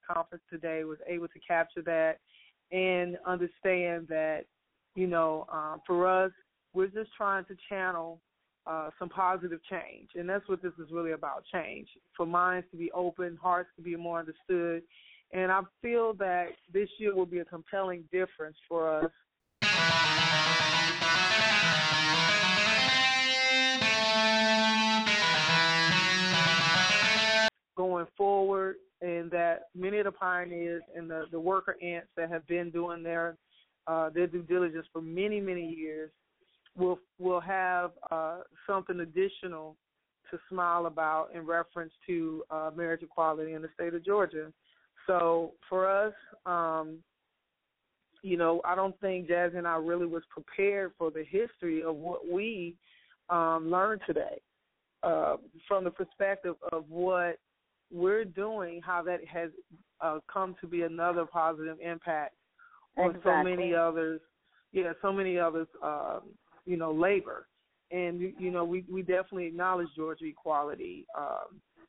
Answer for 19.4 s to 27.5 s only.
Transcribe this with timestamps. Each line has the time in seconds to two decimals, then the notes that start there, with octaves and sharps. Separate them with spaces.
19.63 G#3
19.73 F#3
19.77 E3
19.91 E3
20.05 D#3
20.19 E3
20.33 D#3
20.47 E3
20.61 D#3
20.74 E3
21.03 E3
21.16 F#3
21.31 A3
21.41 A3
21.51 G#3
21.62 E3
21.73 D#3
21.94 D#3
22.14 E3
22.28 G#3
22.43 F#3
22.56 G#3
22.67 A3
22.77 C4
22.88 C4
23.82 A3
25.08 G#3
25.22 E3
25.35 D#3
25.50 E3
25.91 F#3
26.34 E3
26.47 E3
26.61 E3
26.76 F#3
26.89 G#3
27.03 A3
27.17 A3